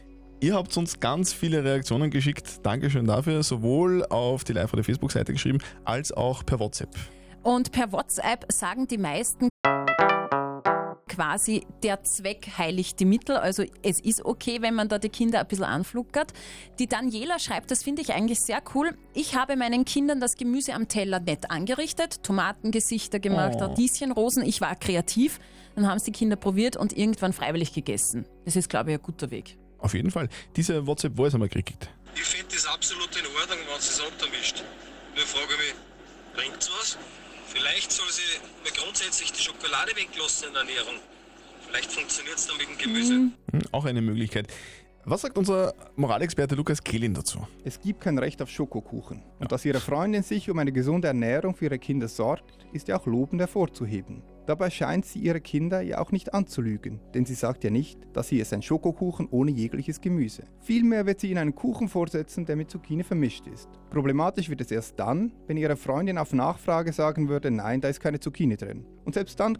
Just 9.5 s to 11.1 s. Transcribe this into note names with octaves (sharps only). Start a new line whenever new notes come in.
C#3 E5
E5
E3 G3
D5
C#3
E3 G3